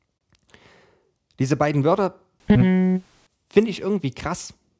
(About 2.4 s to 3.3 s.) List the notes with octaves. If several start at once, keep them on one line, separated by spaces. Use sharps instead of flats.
G#3
B2
F#3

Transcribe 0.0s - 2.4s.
Diese beiden Wörter